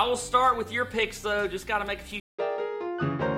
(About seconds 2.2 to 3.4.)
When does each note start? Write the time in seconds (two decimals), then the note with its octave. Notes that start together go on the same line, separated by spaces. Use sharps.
2.38 G#4 A#4 D5 E5 G5
2.58 G#4 A#4
2.81 F4
2.98 C#3 E3 D#6 F#6
3.19 D2 E3 C#4 A#4 C5 A#5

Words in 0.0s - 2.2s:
will start with your picks, though. Just got to make a few